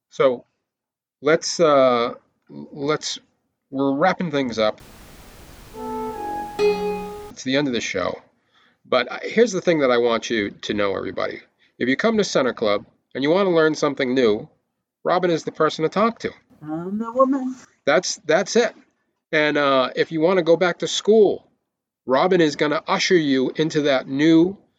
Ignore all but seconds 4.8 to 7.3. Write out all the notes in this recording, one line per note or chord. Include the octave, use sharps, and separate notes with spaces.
B3 A4
F#1 G#5
F#3 G#4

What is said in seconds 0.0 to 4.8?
So let's uh, let's we're wrapping things up.